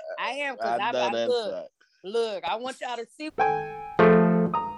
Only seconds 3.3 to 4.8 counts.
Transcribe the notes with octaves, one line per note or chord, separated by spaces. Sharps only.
A4 G5 G#5
F3 A3 G#4 A4 C#6
A#5 D#6